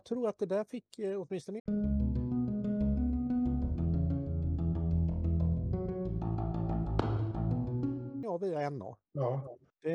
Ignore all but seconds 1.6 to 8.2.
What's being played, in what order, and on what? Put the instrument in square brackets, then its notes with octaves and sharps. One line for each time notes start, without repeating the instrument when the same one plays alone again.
[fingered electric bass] G#3
C#2
B2
B2
B3
G#3
G#3
C#2
B3
B3
B3
C#2
E1
E2
C#3
C#3
E2
E1
E2
E2
E1
E1
E2
E1
A1
F#3
F#3
A1
A1
A1
A1
A1
A1
A2
A2
A1
B2
B2
C#4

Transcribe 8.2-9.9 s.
jag via NA. Ja, Det,